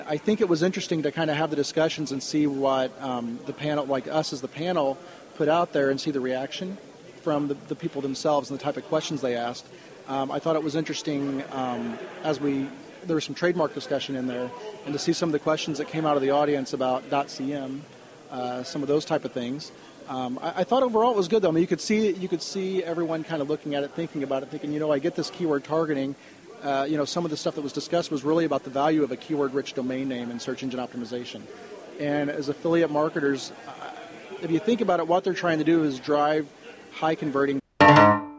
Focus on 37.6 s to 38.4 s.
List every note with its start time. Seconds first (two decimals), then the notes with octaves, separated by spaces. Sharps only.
37.80 G2
37.88 D3
37.96 G#2